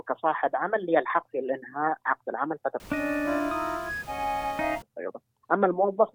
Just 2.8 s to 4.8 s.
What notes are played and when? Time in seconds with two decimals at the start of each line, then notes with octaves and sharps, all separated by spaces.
2.92 C#4 D4 D5 D#5
3.26 E4 F4
3.51 D#4 D#6 E6
3.87 G#6
4.08 C#4 D#5 F#5 G#5
4.59 D#4 E5 F5 A#5